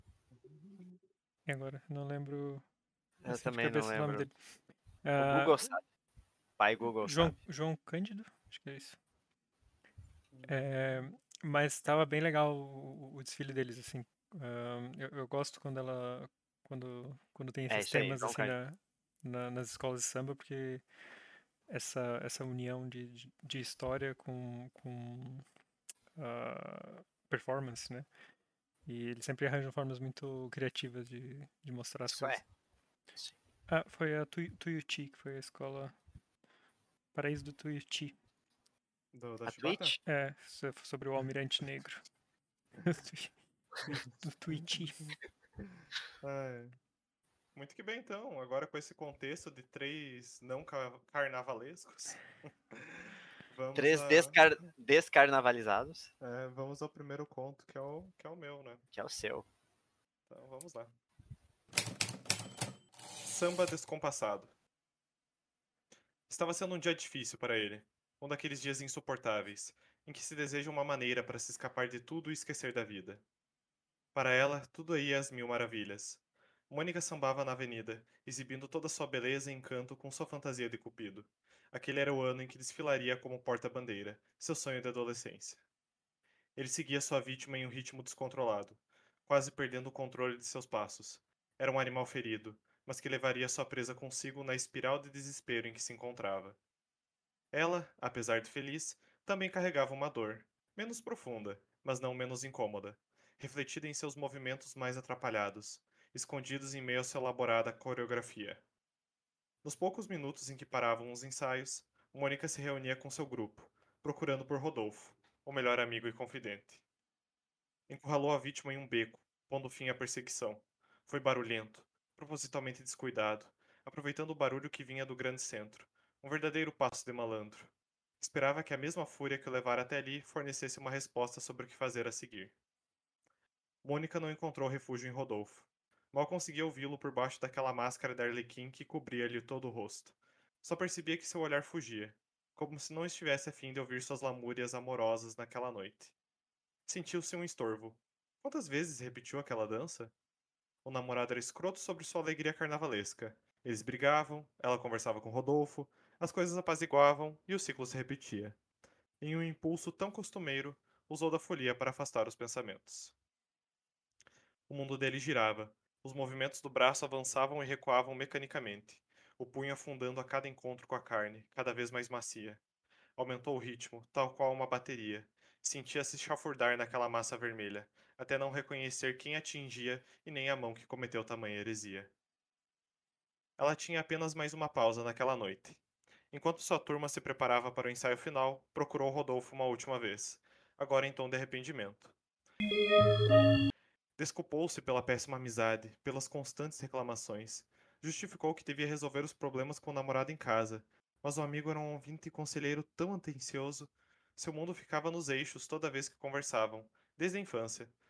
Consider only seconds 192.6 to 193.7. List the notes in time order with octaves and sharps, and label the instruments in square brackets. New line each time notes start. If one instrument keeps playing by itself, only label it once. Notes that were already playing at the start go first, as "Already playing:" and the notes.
Already playing: [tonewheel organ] G#3
G#4
[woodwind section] D#5
[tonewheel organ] A2
[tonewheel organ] C#4 [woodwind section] D#5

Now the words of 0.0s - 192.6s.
Uh, e agora? Não lembro. Eu também não lembro. O uh, Google sabe. Pai Google João, sabe. João Cândido? Acho que é isso. É, mas estava bem legal o, o, desfile deles, assim. Uh, eu, eu, gosto quando ela. Quando, quando tem é esses é, temas aí, assim na, na, nas escolas de samba, porque essa, essa união de, de, de história com, com uh, performance, né? E eles sempre arranjam formas muito criativas de, de mostrar as Isso coisas. É. Ah, foi a Tuiuti, que foi a escola Paraíso do Tuiuti. Do, da Twitch? É, sobre o Almirante Negro. do Twitch. É. Muito que bem, então. Agora com esse contexto de três não carnavalescos. Vamos Três a... descar... descarnavalizados. É, vamos ao primeiro conto, que é, o, que é o meu, né? Que é o seu. Então vamos lá. Samba descompassado. Estava sendo um dia difícil para ele. Um daqueles dias insuportáveis, em que se deseja uma maneira para se escapar de tudo e esquecer da vida. Para ela, tudo ia às mil maravilhas. Mônica sambava na avenida, exibindo toda sua beleza e encanto com sua fantasia de cupido. Aquele era o ano em que desfilaria como porta-bandeira, seu sonho de adolescência. Ele seguia sua vítima em um ritmo descontrolado, quase perdendo o controle de seus passos. Era um animal ferido, mas que levaria sua presa consigo na espiral de desespero em que se encontrava. Ela, apesar de feliz, também carregava uma dor, menos profunda, mas não menos incômoda, refletida em seus movimentos mais atrapalhados, escondidos em meio à sua elaborada coreografia. Nos poucos minutos em que paravam os ensaios, Mônica se reunia com seu grupo, procurando por Rodolfo, o melhor amigo e confidente. Encurralou a vítima em um beco, pondo fim à perseguição. Foi barulhento, propositalmente descuidado, aproveitando o barulho que vinha do grande centro, um verdadeiro passo de malandro. Esperava que a mesma fúria que o levara até ali fornecesse uma resposta sobre o que fazer a seguir. Mônica não encontrou refúgio em Rodolfo. Mal conseguia ouvi-lo por baixo daquela máscara de Arlequim que cobria-lhe todo o rosto. Só percebia que seu olhar fugia, como se não estivesse a fim de ouvir suas lamúrias amorosas naquela noite. Sentiu-se um estorvo. Quantas vezes repetiu aquela dança? O namorado era escroto sobre sua alegria carnavalesca. Eles brigavam, ela conversava com Rodolfo, as coisas apaziguavam e o ciclo se repetia. Em um impulso tão costumeiro, usou da folia para afastar os pensamentos. O mundo dele girava. Os movimentos do braço avançavam e recuavam mecanicamente, o punho afundando a cada encontro com a carne, cada vez mais macia. Aumentou o ritmo, tal qual uma bateria. Sentia-se chafurdar naquela massa vermelha, até não reconhecer quem atingia e nem a mão que cometeu tamanha heresia. Ela tinha apenas mais uma pausa naquela noite. Enquanto sua turma se preparava para o ensaio final, procurou Rodolfo uma última vez, agora em tom de arrependimento.